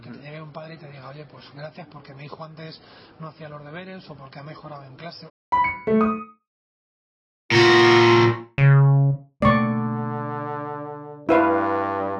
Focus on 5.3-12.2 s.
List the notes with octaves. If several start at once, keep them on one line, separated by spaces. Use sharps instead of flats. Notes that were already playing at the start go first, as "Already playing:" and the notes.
B5
C#7
A3
D#6
A#2 F4 F#4
C#3
B2 D3 A3 A#3 D5 C#6
G2 E4 B4 F5